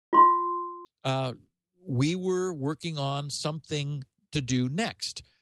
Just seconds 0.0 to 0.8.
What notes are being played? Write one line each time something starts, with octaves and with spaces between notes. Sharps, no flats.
F4 C6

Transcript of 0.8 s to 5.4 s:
uh, we were working on something to do next.